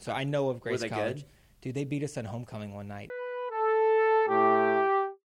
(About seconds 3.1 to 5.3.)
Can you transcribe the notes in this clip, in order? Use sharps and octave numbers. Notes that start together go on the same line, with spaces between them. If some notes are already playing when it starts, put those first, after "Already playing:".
Already playing: B4
A4
A2 A3 E4 G4